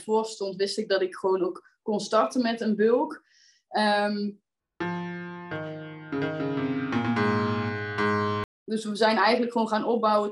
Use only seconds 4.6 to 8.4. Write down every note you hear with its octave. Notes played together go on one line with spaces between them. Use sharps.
F3
D#3
C#3
D#3
C#3
C3
A#2
A#2
G#2
G#2